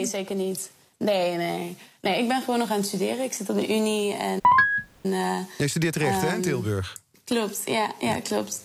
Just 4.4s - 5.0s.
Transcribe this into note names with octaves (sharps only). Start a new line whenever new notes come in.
B5
C6
G#6